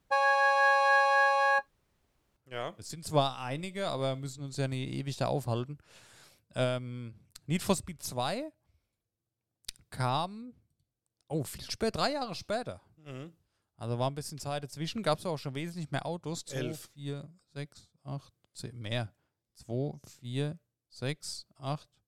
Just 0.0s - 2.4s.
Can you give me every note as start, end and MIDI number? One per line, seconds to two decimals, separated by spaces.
0.11 1.58 73
0.11 1.58 80